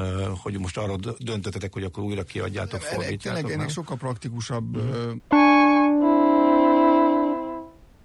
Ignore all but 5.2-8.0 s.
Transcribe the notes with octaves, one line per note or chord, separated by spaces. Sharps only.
D4 G#5 C#6
C4 E4